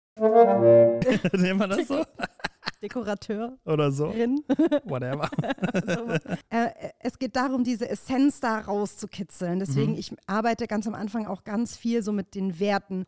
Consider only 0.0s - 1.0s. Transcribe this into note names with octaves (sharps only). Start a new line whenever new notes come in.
A3
A#3
G3
A#2